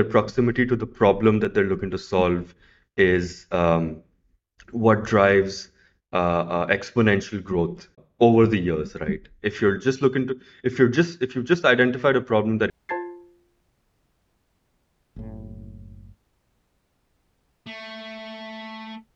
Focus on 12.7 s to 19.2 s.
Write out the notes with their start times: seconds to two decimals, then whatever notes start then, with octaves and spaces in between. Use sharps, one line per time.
12.89 F4 C5 A5 G#6 A6 C7
15.16 F#1 A2
17.67 A3